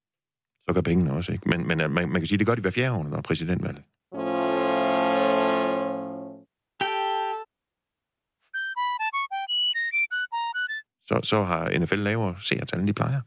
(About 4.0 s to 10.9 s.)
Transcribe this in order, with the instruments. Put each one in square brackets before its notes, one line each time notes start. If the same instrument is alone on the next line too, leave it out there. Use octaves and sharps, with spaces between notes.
[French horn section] A2 F3 A3 C#4 F4
[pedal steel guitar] G4 G5 [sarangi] A4
[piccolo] G6
B5
A5
C#6
G5
F#7
A#6
D7
F#6
A#5
F#6
A6